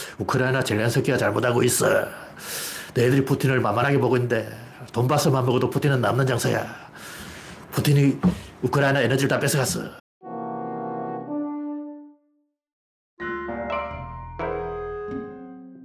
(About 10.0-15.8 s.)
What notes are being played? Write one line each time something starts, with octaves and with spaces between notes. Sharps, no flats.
C3 E3 F3 A#3 C#4 F#4
D4
D2 G#3 F4 E6 F#6 A#6
C2 A#2 F5
D5 E5 A#5 C6 D7
E1
E3 E4 G#4 A#4 C5 F#5
F#3 C4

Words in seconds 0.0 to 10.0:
우크라이나 젤렌스키가 잘못하고 있어. 너희들이 푸틴을 만만하게 보고 있는데 돈바스만 먹어도 푸틴은 남는 장사야. 푸틴이 우크라이나 에너지를 다 뺏어갔어.